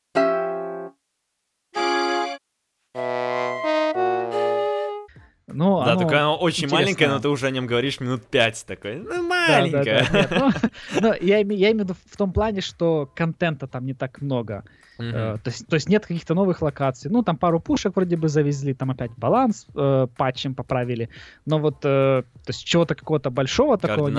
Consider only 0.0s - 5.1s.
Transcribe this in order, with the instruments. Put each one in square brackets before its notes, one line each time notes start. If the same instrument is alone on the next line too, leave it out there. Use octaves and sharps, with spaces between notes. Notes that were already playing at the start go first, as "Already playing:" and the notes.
[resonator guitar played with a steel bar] F3 C#4 G4 E5
[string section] C#4 D6 F#6 [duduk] F4 [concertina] G#4 [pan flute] F5
[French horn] B2 [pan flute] E5
[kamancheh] C6
[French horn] D#4
[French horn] A#2 [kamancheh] F#4
[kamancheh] G#4 [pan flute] D5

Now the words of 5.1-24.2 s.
но да, оно только оно очень интересное. маленькое, но ты уже о нем говоришь минут пять такой. Ну, маленькое. Да, да, да, нет, ну, но я, я имею в виду в том плане, что контента там не так много. Э, то, есть, то есть нет каких-то новых локаций. Ну, там пару пушек вроде бы завезли, там опять баланс э, патчем поправили. Но вот, э, то есть чего-то какого-то большого такого нет.